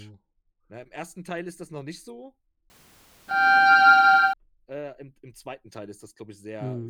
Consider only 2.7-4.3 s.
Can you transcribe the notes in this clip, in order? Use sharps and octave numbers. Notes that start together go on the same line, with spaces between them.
G5 F6